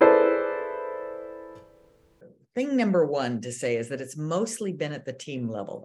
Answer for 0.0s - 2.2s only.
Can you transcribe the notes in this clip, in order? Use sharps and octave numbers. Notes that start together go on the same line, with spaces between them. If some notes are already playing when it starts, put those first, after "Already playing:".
E4 G#4 A4 B4 C5 D5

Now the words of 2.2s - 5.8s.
thing number one to say is that it's mostly been at the team level.